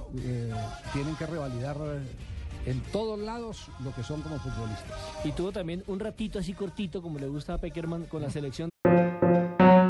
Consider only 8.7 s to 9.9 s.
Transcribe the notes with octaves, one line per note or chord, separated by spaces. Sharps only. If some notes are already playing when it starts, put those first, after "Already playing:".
F3
F3
F#3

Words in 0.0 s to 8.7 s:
eh, tienen que revalidar eh, en todos lados lo que son como futbolistas. Y tuvo también un ratito así cortito, como le gusta a Peckerman, con la selección